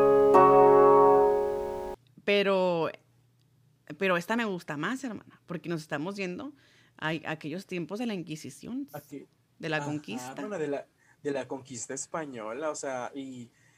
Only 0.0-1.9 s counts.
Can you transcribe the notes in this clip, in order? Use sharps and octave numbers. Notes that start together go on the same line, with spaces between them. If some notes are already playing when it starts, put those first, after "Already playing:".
Already playing: C#3 G#3 G#4
C#3 F#3 G#3 F#4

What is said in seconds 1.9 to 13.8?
pero, pero esta me gusta más, hermana, porque nos estamos yendo a, aquellos tiempos de la Inquisición, de la conquista. de la de la conquista española, o sea, y,